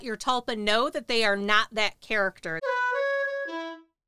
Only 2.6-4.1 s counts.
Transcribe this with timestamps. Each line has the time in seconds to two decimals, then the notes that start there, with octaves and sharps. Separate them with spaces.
2.61 C#5
2.66 B4
2.93 C#5
3.26 C#5
3.46 E4